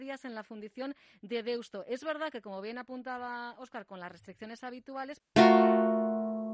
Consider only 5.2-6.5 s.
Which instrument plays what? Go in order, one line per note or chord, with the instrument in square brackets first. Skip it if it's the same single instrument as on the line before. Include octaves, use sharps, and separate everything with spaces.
[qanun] A3 F4 F#4 A#4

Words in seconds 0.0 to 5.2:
días en la fundición de Deusto. Es verdad que, como bien apuntaba Óscar, con las restricciones habituales,